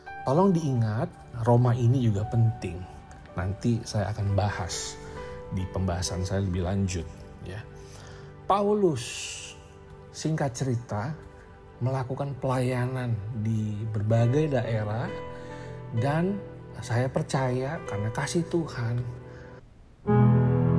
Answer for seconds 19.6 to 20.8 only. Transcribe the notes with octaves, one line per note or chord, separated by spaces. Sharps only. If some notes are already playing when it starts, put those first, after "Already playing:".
E2 B2 G#3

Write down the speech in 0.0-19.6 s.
tolong diingat, Roma ini juga penting. Nanti saya akan bahas di pembahasan saya lebih lanjut ya. Paulus singkat cerita melakukan pelayanan di berbagai daerah dan saya percaya karena kasih Tuhan